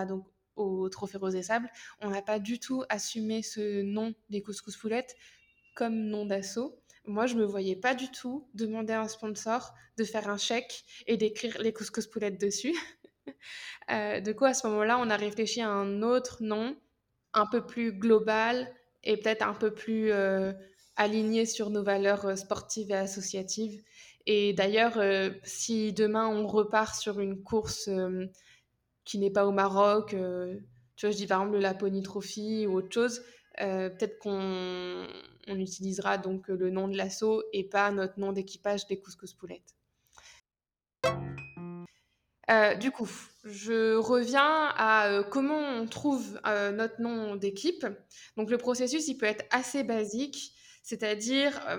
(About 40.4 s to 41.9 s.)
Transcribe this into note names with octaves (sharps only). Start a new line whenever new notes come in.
C#2 F#2 C5 E5 C#6
D#7
F3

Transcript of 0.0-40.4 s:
donc au Trophée Rose et Sable, on n'a pas du tout assumé ce nom des couscous poulettes comme nom d'assaut moi, je me voyais pas du tout demander à un sponsor de faire un chèque et d'écrire les couscous poulettes dessus. euh, du coup, à ce moment-là, on a réfléchi à un autre nom, un peu plus global et peut-être un peu plus euh, aligné sur nos valeurs euh, sportives et associatives. Et d'ailleurs, euh, si demain on repart sur une course euh, qui n'est pas au Maroc, tu vois, je dis par exemple le Laponie Trophy ou autre chose, euh, peut-être qu'on on utilisera donc le nom de l'assaut et pas notre nom d'équipage des couscous poulettes.